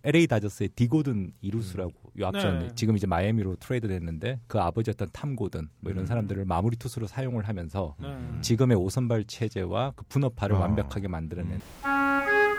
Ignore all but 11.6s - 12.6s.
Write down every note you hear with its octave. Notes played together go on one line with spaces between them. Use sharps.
C#4
G#4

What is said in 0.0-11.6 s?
LA 다저스의 디 고든 이루수라고 요 앞전 네. 지금 이제 마이애미로 트레이드 됐는데 그 아버지였던 탐 고든 뭐 이런 사람들을 마무리 투수로 사용을 하면서 네. 지금의 오선발 체제와 그 분업화를 아. 완벽하게 만들어낸